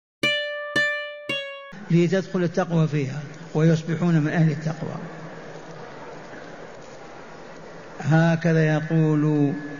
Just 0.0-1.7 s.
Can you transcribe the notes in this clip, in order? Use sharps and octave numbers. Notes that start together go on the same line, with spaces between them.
D5
D5
C#5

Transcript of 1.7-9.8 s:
لتدخل التقوى فيها ويصبحون من أهل التقوى. هكذا يقول